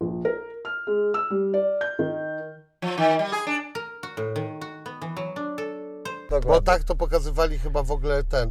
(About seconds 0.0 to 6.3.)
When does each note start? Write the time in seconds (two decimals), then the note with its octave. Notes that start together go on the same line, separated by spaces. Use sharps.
0.01 A#1
0.25 A#4
0.65 F6
0.87 G#3
1.14 E6
1.30 G3
1.54 D5
1.81 G6
1.99 D#3
2.82 F3
2.98 D#3
3.19 G3
3.32 G#4
3.47 D4
3.75 A#4
4.03 F#4
4.17 A2
4.36 D#3
4.61 F#4
4.86 B3
5.02 E3
5.17 F#3
5.36 D4
5.58 A4
6.05 C5